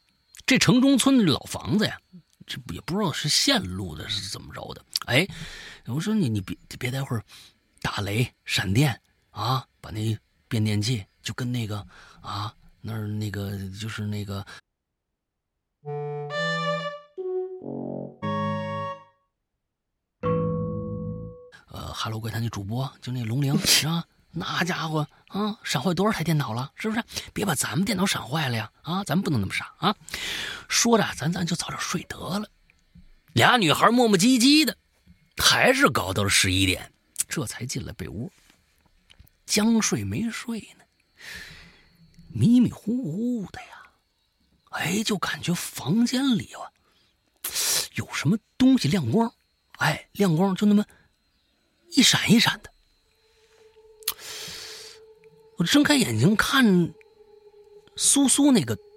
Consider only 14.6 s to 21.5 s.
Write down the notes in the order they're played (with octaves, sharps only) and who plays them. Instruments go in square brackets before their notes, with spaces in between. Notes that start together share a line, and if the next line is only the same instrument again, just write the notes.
[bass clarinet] D3
[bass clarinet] E3 [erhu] D5
[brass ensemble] F#4
F#1
[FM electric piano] G#2 D#3 G#3 [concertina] C#5 A#5 C#6
[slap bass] A1 E2 [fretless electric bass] G#2 E3 C#4 [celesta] B4 C#6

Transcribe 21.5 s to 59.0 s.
呃，《哈喽怪谈》的主播，就那龙玲 是吧？那家伙啊，闪坏多少台电脑了？是不是？别把咱们电脑闪坏了呀！啊，咱们不能那么傻啊！说着，咱咱就早点睡得了。俩女孩磨磨唧唧的，还是搞到了十一点，这才进了被窝。将睡没睡呢，迷迷糊糊的呀，哎，就感觉房间里啊。有什么东西亮光？哎，亮光就那么一闪一闪的。我睁开眼睛看，苏苏那个